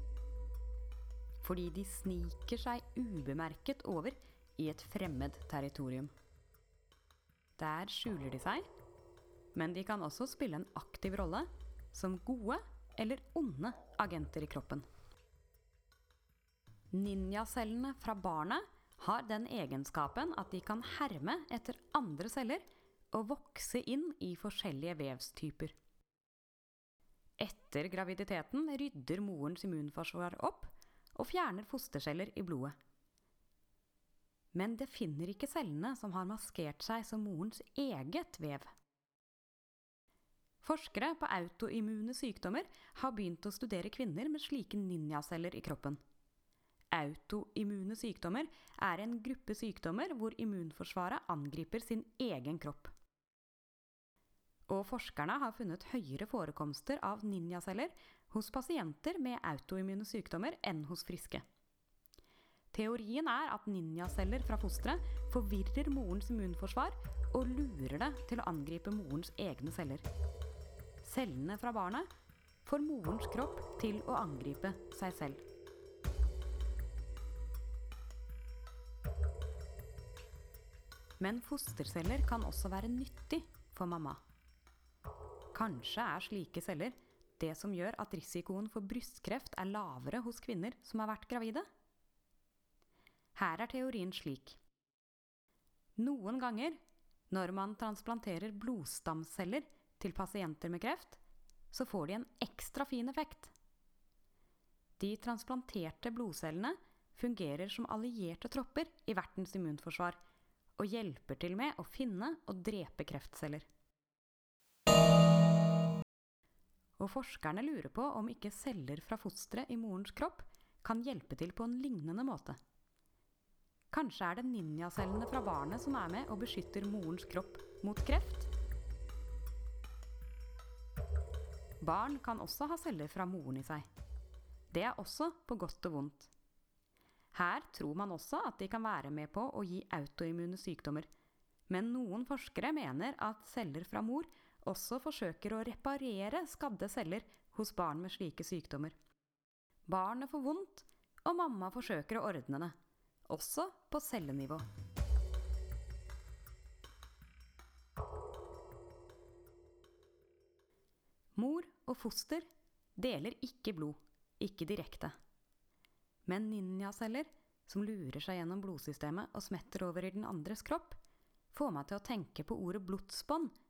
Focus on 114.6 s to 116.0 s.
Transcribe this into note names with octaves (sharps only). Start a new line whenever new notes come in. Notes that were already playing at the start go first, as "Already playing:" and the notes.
D#3 E3 G#3 D4 D#5 A#5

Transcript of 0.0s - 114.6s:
Fordi de sniker seg ubemerket over i et fremmed territorium. Der skjuler de seg men de kan også spille en aktiv rolle som gode eller onde agenter i kroppen. Ninjacellene fra barnet har den egenskapen at de kan herme etter andre celler og vokse inn i forskjellige vevstyper. Etter graviditeten rydder morens immunforsvar opp og fjerner fosterceller i blodet. Men det finner ikke cellene som har maskert seg som morens eget vev. Forskere på autoimmune sykdommer har begynt å studere kvinner med slike ninjaceller i kroppen. Autoimmune sykdommer er en gruppe sykdommer hvor immunforsvaret angriper sin egen kropp. Og forskerne har funnet høyere forekomster av ninjaceller hos pasienter med autoimmune sykdommer enn hos friske. Teorien er at ninjaceller fra fosteret forvirrer morens immunforsvar og lurer det til å angripe morens egne celler cellene fra barnet får morens kropp til å angripe seg selv. Men fosterceller kan også være nyttig for mamma. Kanskje er slike celler det som gjør at risikoen for brystkreft er lavere hos kvinner som har vært gravide? Her er teorien slik. Noen ganger, når man transplanterer blodstamceller til pasienter med kreft, så får de en ekstra fin effekt. De transplanterte blodcellene fungerer som allierte tropper i vertens immunforsvar og hjelper til med å finne og drepe kreftceller.